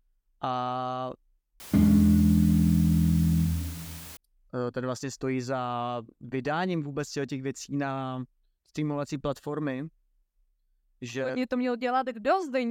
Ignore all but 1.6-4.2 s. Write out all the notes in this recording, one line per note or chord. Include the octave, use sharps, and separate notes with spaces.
E2 G#3 C#4 D4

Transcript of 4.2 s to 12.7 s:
eh, ten vlastně stojí za vydáním vůbec těch věcí na streamovací platformy, že Mě to měl dělat kdo zde?